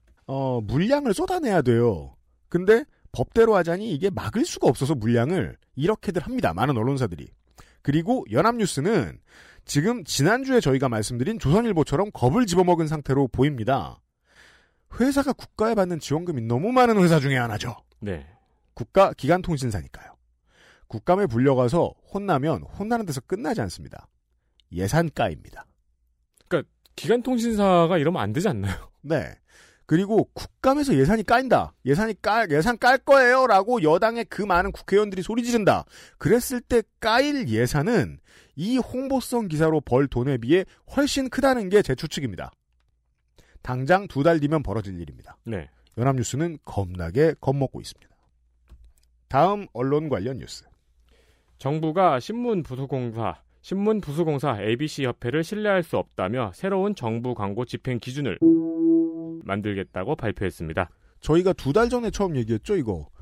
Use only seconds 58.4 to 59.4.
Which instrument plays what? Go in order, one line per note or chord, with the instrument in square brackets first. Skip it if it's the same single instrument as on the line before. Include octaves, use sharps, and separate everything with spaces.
[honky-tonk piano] E3